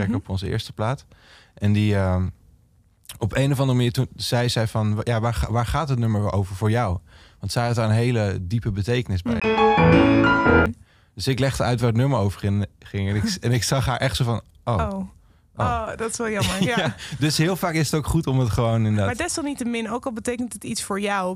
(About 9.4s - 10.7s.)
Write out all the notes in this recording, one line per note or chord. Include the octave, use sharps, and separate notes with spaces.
A3 D#7
G#5 C#6
A1 E2 D7
A2 C#4
B5 F6
E1 E2 A#4